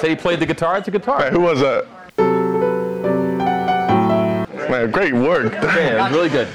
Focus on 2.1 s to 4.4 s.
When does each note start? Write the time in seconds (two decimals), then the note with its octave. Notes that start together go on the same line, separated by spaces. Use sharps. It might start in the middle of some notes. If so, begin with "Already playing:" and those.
2.18 C3 F#3 A4
2.54 A4
2.61 B4
3.04 C3 F#3 D5
3.40 G5
3.46 F#5
3.68 F#5
3.89 A2 F#3 G5
4.10 E5